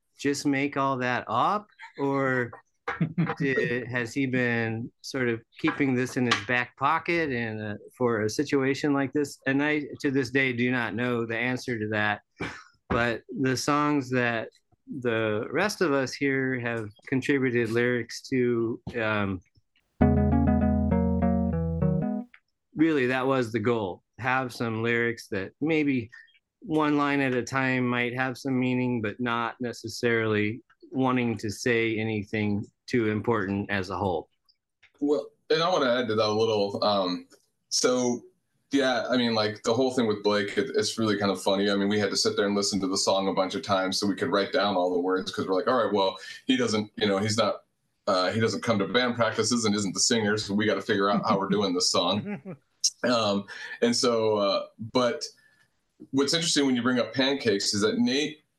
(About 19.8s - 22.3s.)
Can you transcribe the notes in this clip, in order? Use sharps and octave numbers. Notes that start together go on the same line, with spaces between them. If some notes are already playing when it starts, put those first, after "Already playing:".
E2 C#3 G#3 B3
G#3 B3
A#3 C#4
G#3 B3
G#3 B3
F#3 A#3
F#3 A#3
E3
D#3 F#3
G#3 B3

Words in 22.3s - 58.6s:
really, that was the goal. Have some lyrics that maybe one line at a time might have some meaning, but not necessarily wanting to say anything too important as a whole. Well, and I want to add to that a little. Um, so, yeah, I mean, like the whole thing with Blake, it, it's really kind of funny. I mean, we had to sit there and listen to the song a bunch of times so we could write down all the words because we're like, all right, well, he doesn't, you know, he's not, uh, he doesn't come to band practices and isn't the singer, so we got to figure out how we're doing this song. Um, and so, uh, but what's interesting when you bring up pancakes is that Nate